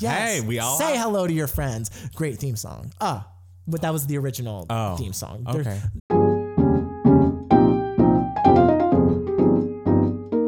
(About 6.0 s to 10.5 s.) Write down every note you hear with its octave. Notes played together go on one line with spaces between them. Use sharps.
G1 G2 F3 G#3 G#4 G#5
F1 D#2 C#3 G3 C#4
F1 D#2 C#3 G3 C#4
C2 A#2 F3 C4 D#4 G4 G5
C2 A#2 F3 C4 D#4
G#5
G1 F2 C3 F3 G4 G5
F4 F5
D#4 D#5
F4 F5
G1 F2 C3 F3 G#4
G4
G1 G2 F3 C4 D#4 G#4
G1 G2 F3 C4 D#4
A#3 D#4 A#4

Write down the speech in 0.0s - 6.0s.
Yes. Hey, we all say have- hello to your friends. Great theme song. Ah, but that was the original Oh, theme song. There- okay.